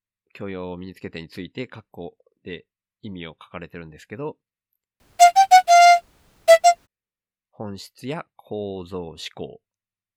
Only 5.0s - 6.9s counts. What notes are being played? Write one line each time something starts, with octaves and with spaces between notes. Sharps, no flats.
F5
G5
F#5
F5
E5
F5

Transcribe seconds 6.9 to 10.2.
本質や構造思考。